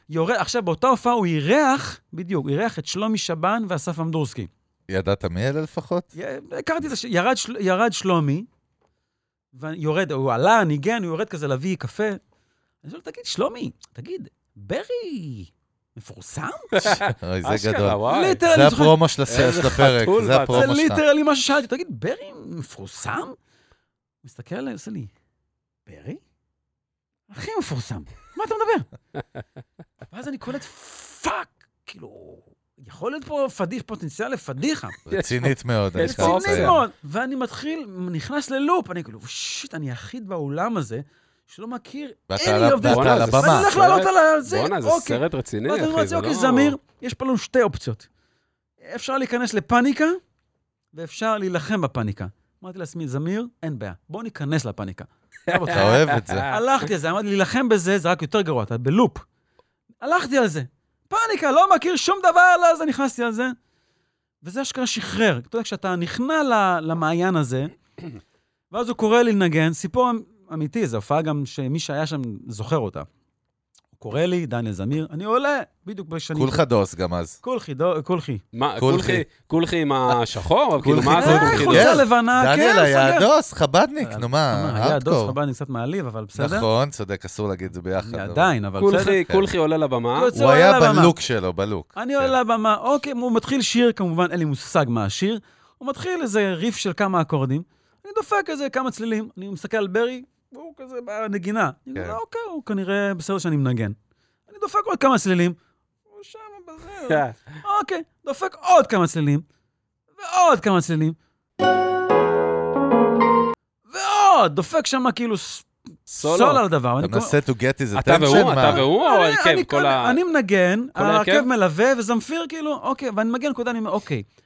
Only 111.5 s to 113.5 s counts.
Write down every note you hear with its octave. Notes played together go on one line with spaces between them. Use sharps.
F#4 C#5 F#5
E2 G#4 B4 C#5
C#4
A#3 G#4 B4
A#4 A#5 C6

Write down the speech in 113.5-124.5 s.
ועוד, דופק שם כאילו סולו. סול על הדבר. אתה אני מנסה to get his אתה attention, והוא, מה? אתה והוא, או אני- ההרכב? אני כל ה... אני מנגן, ההרכב? מלווה, וזמפיר כאילו, אוקיי, ואני מנגן נקודה, אני אומר, אוקיי,